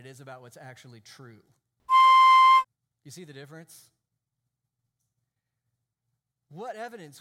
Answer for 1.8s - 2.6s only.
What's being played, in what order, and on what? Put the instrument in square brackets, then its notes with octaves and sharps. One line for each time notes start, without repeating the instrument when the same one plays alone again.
[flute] C6